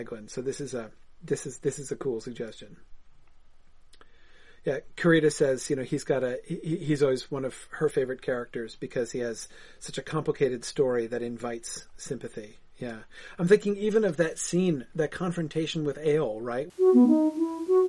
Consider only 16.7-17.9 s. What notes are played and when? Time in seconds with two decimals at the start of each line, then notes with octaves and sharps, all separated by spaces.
16.79 F#4
16.94 B3
17.07 D#4
17.37 E4
17.68 F#4